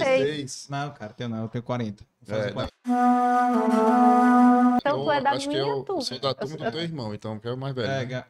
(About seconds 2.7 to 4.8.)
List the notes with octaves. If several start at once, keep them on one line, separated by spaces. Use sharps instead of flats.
B3
A3
A3
B3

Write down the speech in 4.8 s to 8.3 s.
Então eu tu é da minha eu turma. sou da turma do teu irmão, então, que é o mais velho. É, né?